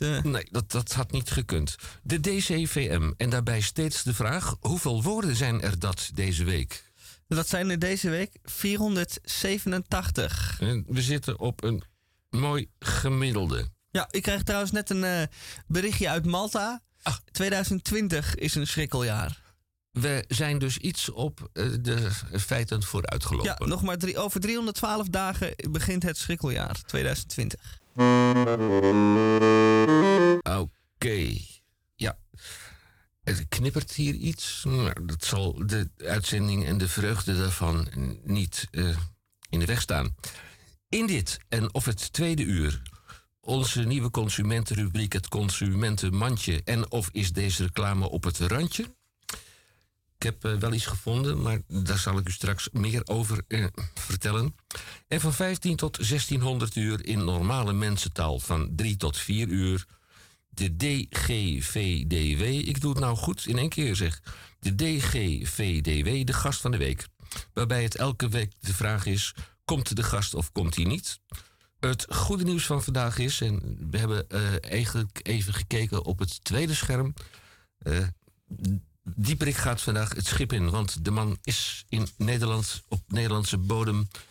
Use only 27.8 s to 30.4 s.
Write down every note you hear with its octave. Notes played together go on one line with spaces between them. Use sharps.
B2
B2
A#2
A2
G2
G2
G#2
A2
A2
D#3
G3
F3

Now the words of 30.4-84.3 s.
Oké. Ja. Het knippert hier iets. Nou, dat zal de uitzending en de vreugde daarvan niet eh, in de weg staan. In dit en of het tweede uur. Onze nieuwe consumentenrubriek, het consumentenmandje. En of is deze reclame op het randje? Ik heb eh, wel iets gevonden, maar daar zal ik u straks meer over eh, vertellen. En van 15 tot 1600 uur in normale mensentaal. Van 3 tot 4 uur de DGVDW. Ik doe het nou goed in één keer zeg. De DGVDW, de gast van de week. Waarbij het elke week de vraag is: komt de gast of komt hij niet? Het goede nieuws van vandaag is, en we hebben uh, eigenlijk even gekeken op het tweede scherm. Uh, Dieperik gaat vandaag het schip in, want de man is in Nederland op Nederlandse bodem